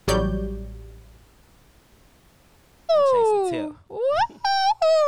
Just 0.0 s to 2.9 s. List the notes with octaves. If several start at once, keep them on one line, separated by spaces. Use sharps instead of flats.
A1 F#3 G3 C#5 D5 G6